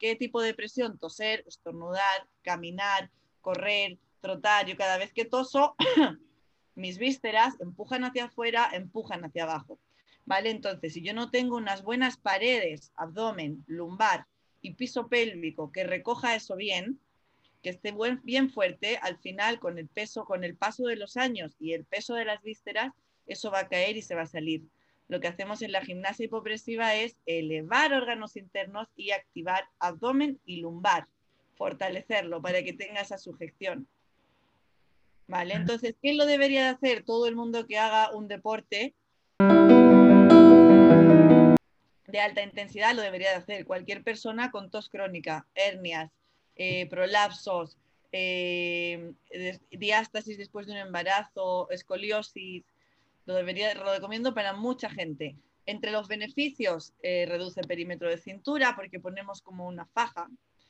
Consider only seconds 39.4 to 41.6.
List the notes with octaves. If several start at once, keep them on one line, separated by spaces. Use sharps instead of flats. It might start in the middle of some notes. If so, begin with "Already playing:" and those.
Already playing: G3
E4
B3
G3
G3
E4
B3
G3
E3
D#4
B3